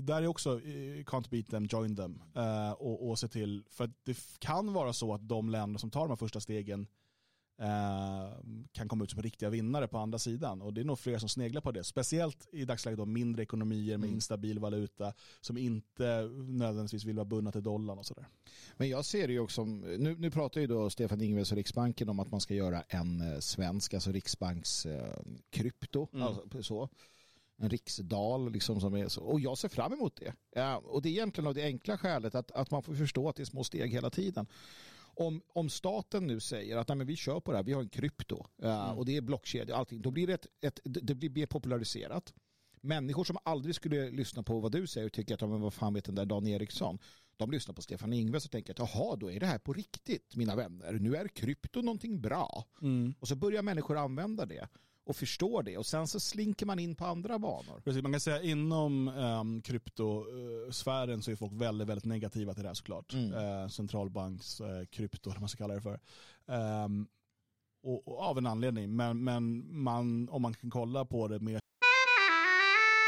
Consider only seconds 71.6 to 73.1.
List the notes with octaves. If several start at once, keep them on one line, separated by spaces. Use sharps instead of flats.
B4
C5
B4
G4
E4
F#4
G4
A4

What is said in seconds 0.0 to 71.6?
Där är också can't beat them, join them. Eh, och, och se till, för det kan vara så att de länder som tar de här första stegen kan komma ut som riktiga vinnare på andra sidan. Och det är nog fler som sneglar på det. Speciellt i dagsläget då mindre ekonomier med instabil valuta som inte nödvändigtvis vill vara bundna till dollarn och sådär. Men jag ser det ju också, nu, nu pratar ju då Stefan Ingves och Riksbanken om att man ska göra en eh, svensk, alltså Riksbanks eh, krypto, alltså så. En riksdal liksom som är så. Och jag ser fram emot det. Ja, och det är egentligen av det enkla skälet att, att man får förstå att det är små steg hela tiden. Om, om staten nu säger att nej, men vi kör på det här, vi har en krypto uh, och det är blockkedja och allting, då blir det, ett, ett, det blir mer populariserat. Människor som aldrig skulle lyssna på vad du säger och tycker att men vad fan vet den där Dan Eriksson. De lyssnar på Stefan Ingves och tänker att jaha, då är det här på riktigt mina vänner. Nu är krypto någonting bra. Mm. Och så börjar människor använda det och förstår det och sen så slinker man in på andra banor. Precis, man kan säga inom um, kryptosfären så är folk väldigt, väldigt negativa till det här såklart. Mm. Uh, centralbanks uh, krypto, eller man ska kalla det för. Um, och, och, av en anledning, men, men man, om man kan kolla på det mer